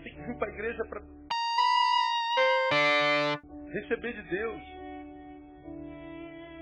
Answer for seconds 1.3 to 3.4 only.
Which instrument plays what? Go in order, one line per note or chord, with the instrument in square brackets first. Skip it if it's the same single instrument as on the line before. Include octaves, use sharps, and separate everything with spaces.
[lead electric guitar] A#5
[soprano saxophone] B5
C5
[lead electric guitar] D3 [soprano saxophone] D4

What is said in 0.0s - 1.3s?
Tem que vir para a igreja para